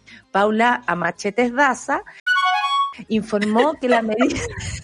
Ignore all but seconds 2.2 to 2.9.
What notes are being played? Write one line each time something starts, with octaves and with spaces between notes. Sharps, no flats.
F#6
C#6
F#5
G#5
C#6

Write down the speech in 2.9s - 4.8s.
informó que la medida...